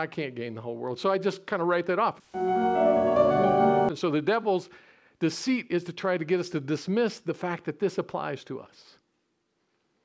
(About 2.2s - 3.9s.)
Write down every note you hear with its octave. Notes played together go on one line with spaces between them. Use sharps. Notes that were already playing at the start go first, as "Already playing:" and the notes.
F#3 F#5
F#5
A#3
F#5
D4 E5
D5
B2 C#5
C#5
D3 D5
F#5
G3
G5
A#3 F#5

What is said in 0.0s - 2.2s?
I can't gain the whole world. So I just kind of write that off.